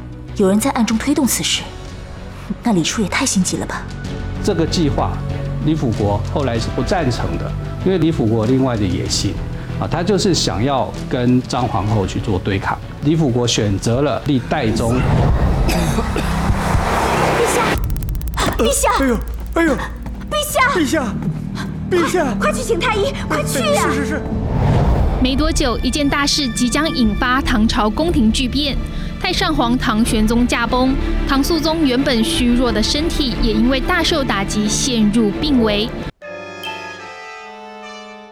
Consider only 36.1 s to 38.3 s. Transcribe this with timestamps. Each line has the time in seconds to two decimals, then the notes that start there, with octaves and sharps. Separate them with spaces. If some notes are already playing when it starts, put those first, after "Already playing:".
36.22 G2 F3 F#3 F4 D5 D#5 G#5
36.63 A#4 E5 A5 E7 G7
36.98 G4 A4 D#5 E5 F#5
37.40 G#3
37.82 D5